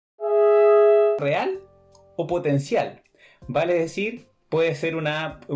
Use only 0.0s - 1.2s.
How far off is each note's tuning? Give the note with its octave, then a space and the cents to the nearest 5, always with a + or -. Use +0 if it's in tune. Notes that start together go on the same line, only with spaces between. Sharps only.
G#4 +0 E5 +0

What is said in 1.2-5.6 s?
real o potencial. Vale decir, puede ser una,